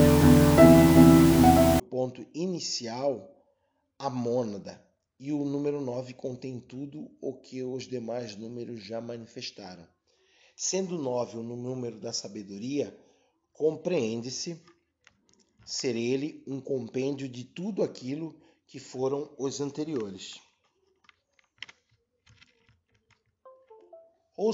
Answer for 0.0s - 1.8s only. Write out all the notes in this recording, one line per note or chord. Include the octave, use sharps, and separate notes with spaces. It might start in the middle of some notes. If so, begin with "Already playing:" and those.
Already playing: E2 D3 D5
E2 D3
E2 C3 E3 E5
E2 C3 E3
E2 C3 E3
F#5
E5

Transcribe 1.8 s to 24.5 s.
ponto inicial, a mônada, e o número 9 contém tudo o que os demais números já manifestaram. Sendo 9 o número da sabedoria, compreende-se ser ele um compêndio de tudo aquilo que foram os anteriores. Ou